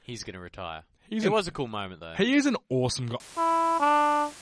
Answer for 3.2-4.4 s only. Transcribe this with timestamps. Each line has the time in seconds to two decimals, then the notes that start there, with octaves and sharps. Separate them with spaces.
3.37 E4
3.80 D4